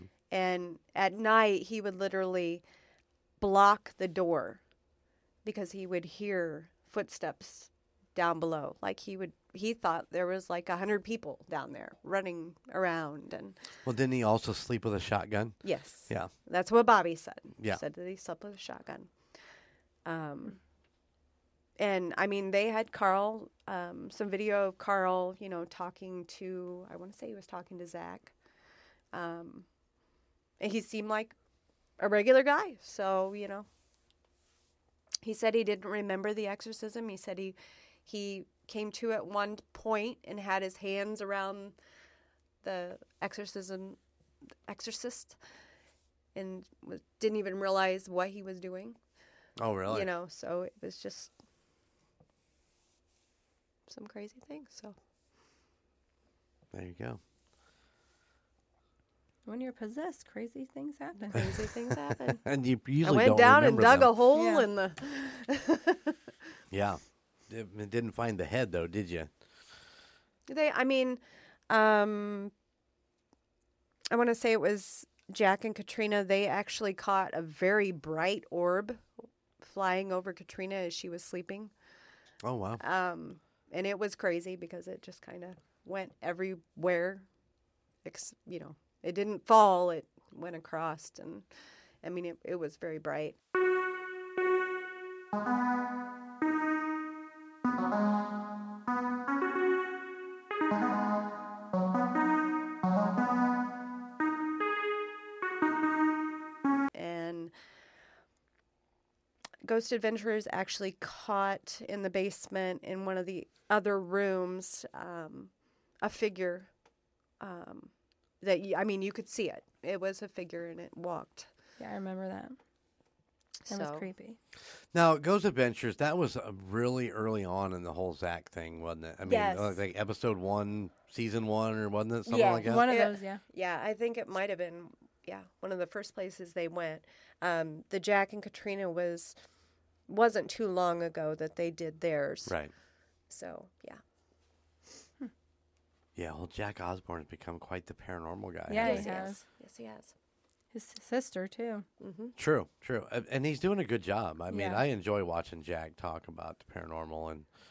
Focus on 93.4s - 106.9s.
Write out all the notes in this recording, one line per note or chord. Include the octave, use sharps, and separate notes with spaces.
F#4
F#4
G#3
B3
D#4
B3
F#3
G#3
B3
C#4
F#4
F#4
G#4
D#4
G#3
B3
G#3
F#3
B3
D#4
F#3
G#3
B3
D#4
G#4
F#4
D#4
D#4
C#4